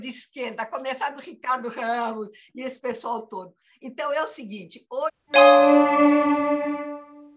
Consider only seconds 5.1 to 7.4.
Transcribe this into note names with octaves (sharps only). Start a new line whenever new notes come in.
D4 C#5 F5 G#5 C6 D#6